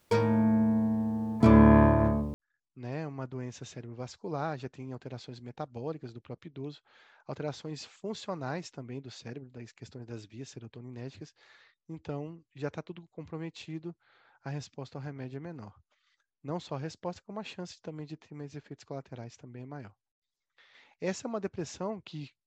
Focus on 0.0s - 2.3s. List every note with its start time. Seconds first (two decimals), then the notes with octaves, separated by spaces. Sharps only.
0.11 D#2 A2 A#4
1.43 D2 A2 A3 C#4 D4